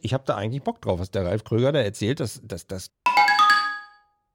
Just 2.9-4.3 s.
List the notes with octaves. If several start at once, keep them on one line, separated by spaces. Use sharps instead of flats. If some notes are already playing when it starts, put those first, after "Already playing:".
B5
G#5
G#6
D#6
G#6